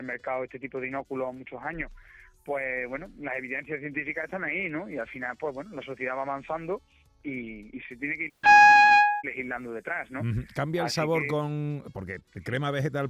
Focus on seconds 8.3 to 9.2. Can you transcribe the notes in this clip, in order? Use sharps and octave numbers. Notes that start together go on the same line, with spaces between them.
G#5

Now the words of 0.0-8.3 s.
mercado este tipo de inóculos muchos años, pues bueno, las evidencias científicas están ahí, ¿no? Y al final, pues bueno, la sociedad va avanzando y, y se tiene que ir